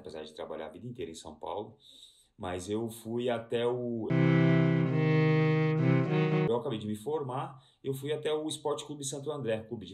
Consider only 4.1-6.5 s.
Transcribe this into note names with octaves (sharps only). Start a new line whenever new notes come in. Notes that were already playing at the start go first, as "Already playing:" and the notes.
Already playing: C3 E3
D#3
C3 E3
D#3 F#3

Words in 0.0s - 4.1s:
Apesar de trabalhar a vida inteira em São Paulo mas eu fui até o.